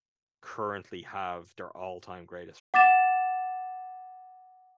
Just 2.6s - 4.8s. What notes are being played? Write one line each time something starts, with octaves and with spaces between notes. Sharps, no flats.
F#5 D6 A6 E7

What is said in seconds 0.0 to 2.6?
currently have their all-time greatest